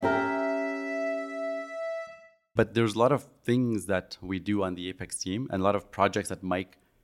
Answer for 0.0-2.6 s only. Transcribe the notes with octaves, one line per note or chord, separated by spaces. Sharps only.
C#4 G4 A#4 E5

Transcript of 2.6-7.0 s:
But there's a lot of things that we do on the Apex team, and a lot of projects that Mike,